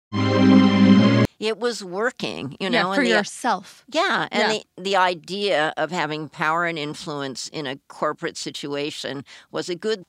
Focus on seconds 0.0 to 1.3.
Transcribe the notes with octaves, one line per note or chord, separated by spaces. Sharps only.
G#2 G3 C4 C6
A#2 G#3 C#4 C6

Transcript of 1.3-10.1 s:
It was working, you know. yeah, for the- yourself. yeah, and Yeah. the the idea of having power and influence in a corporate situation was a good